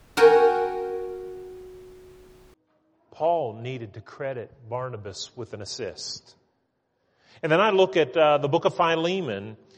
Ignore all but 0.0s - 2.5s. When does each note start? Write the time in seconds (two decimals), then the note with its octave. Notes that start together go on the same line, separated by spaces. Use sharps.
0.17 F#4 A#4 G5 G#5